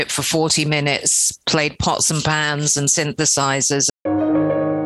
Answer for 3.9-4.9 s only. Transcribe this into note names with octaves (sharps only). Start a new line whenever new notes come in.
G#2 C#5
D#5
D#3
C#5
D#3 C#5